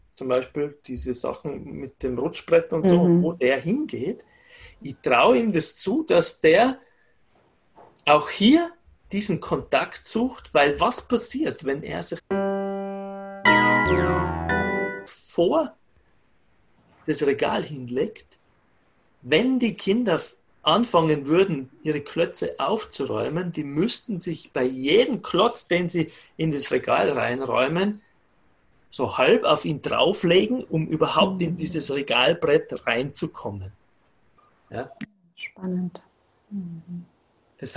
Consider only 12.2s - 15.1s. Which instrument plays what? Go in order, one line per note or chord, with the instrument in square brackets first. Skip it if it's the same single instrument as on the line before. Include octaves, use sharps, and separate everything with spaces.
[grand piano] G3
[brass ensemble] B2 [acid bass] G#3 [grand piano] D#4 A#6 B6 [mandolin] A#4 B5
[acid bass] E2 [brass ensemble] D3 F3 F#4
[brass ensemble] B1 G2 G3 [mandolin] B4 [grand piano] A6